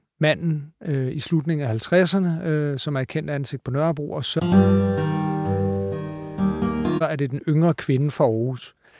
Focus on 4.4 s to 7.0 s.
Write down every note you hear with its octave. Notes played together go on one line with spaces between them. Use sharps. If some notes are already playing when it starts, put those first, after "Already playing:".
F3
G2 G3
D#3
G2
D#3
D#2 G3
A#3
D#3 F4